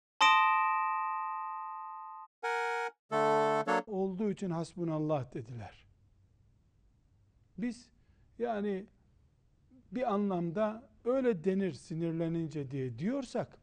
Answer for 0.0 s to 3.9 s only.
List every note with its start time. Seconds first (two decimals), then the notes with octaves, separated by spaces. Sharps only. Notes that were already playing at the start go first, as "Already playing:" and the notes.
0.21 A5 C6 D#6 A#6 D7 E7
2.43 A#4 F#5 G#5
3.11 D3 A3 A4
3.67 F#3 A#3 D4 A4 C#5